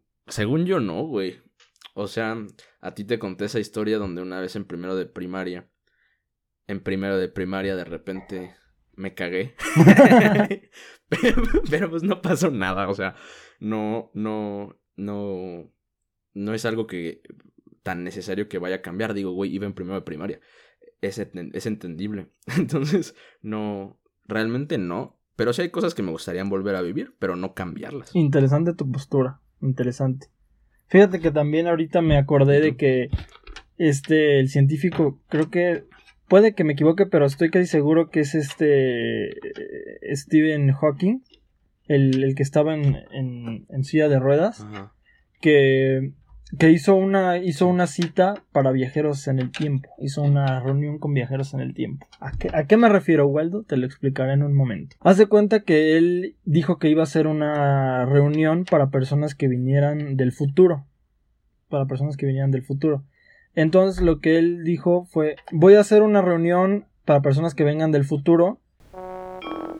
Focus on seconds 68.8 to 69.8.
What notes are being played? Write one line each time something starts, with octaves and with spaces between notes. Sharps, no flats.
F#3
F1 D#4 E4 C#6 D7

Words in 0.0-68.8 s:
según yo no, güey. O sea, a ti te conté esa historia donde una vez en primero de primaria, en primero de primaria de repente me cagué. pero, pero pues no pasó nada, o sea, no, no, no, no es algo que tan necesario que vaya a cambiar. Digo, güey, iba en primero de primaria. Es, es entendible. Entonces, no, realmente no. Pero sí hay cosas que me gustarían volver a vivir, pero no cambiarlas. Interesante tu postura, interesante. Fíjate que también ahorita me acordé de que este, el científico, creo que puede que me equivoque, pero estoy casi seguro que es este eh, Stephen Hawking, el, el que estaba en, en, en silla de ruedas, Ajá. que, que hizo, una, hizo una cita para viajeros en el tiempo, hizo una reunión con viajeros en el tiempo. ¿A qué, a qué me refiero, Waldo? Te lo explicaré en un momento. Haz de cuenta que él dijo que iba a hacer una reunión para personas que vinieran del futuro. Para personas que vinieran del futuro. Entonces lo que él dijo fue, voy a hacer una reunión para personas que vengan del futuro,